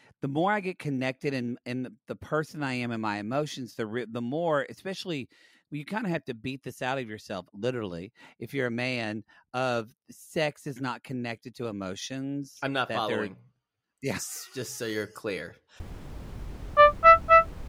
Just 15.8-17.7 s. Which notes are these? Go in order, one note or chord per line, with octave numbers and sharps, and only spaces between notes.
D5
E5
E5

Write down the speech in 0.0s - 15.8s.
the more I get connected in in the person I am and my emotions, the re- the more, especially you kind of have to beat this out of yourself, literally. If you're a man, of sex is not connected to emotions. I'm not following. Yes. Just so you're clear.